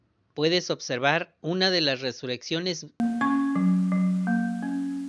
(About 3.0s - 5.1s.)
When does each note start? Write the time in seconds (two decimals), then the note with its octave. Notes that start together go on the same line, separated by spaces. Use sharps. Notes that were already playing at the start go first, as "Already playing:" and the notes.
Already playing: A#3
3.21 C#4 C#6
3.56 F#3
3.92 F#3
4.27 A#3
4.62 C#4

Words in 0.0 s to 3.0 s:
puedes observar una de las resurrecciones